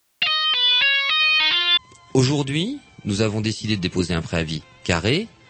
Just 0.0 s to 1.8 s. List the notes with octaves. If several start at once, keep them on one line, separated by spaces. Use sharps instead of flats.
F5
D#5
B4
C#5
D#5
D#4
F4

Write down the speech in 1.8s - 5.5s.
Aujourd'hui, nous avons décidé de déposer un préavis carré